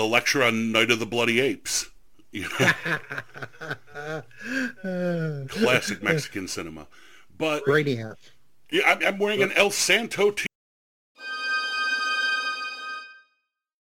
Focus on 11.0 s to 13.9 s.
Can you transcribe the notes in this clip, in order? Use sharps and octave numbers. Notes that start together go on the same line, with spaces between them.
D#6 G6